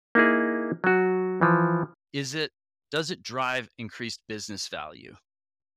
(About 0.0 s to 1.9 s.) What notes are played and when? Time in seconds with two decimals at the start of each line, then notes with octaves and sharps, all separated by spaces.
0.15 A#3 D#4 E4 G#4
0.84 F#3 F#4
1.41 E3 F3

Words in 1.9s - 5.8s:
Is it does it drive increased business value?